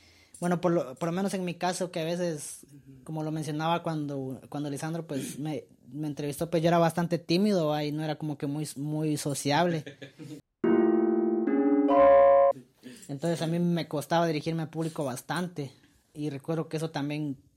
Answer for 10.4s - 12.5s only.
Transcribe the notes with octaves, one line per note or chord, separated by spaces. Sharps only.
A3 A#3 E4 F4 G4
C#4 D4 G#4
C#5 F5 B5 C6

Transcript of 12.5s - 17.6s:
Entonces a mí me costaba dirigirme al público bastante y recuerdo que eso también